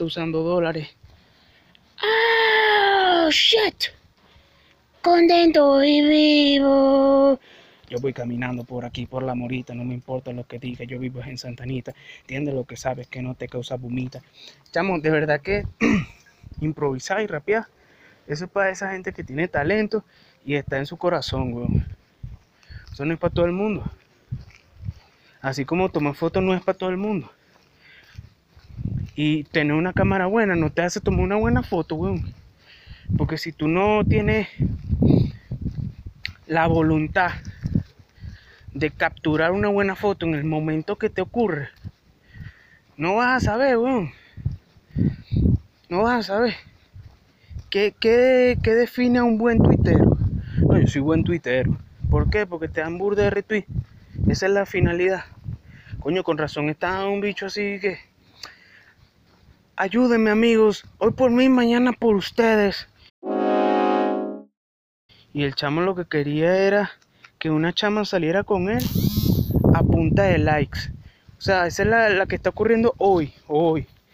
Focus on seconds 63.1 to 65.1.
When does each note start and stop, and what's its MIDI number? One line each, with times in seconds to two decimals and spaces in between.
63.25 64.38 56
63.25 64.38 60
63.25 64.38 61
63.25 64.38 63
63.25 64.38 66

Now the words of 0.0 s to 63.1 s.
usando dólares. ¡Oh, shit! Contento y vivo. Yo voy caminando por aquí, por la morita, no me importa lo que diga, yo vivo en Santanita, entiendes lo que sabes, que no te causa vomita. Chamo, de verdad que improvisar y rapear, eso es para esa gente que tiene talento y está en su corazón, weón. Eso no es para todo el mundo. Así como tomar fotos no es para todo el mundo. Y tener una cámara buena no te hace tomar una buena foto, weón. Porque si tú no tienes la voluntad de capturar una buena foto en el momento que te ocurre, no vas a saber, weón. No vas a saber. ¿Qué, qué, qué define a un buen tuitero? No, yo soy buen tuitero. ¿Por qué? Porque te dan burda de retweet. Esa es la finalidad. Coño, con razón está un bicho así que. Ayúdenme, amigos. Hoy por mí, mañana por ustedes.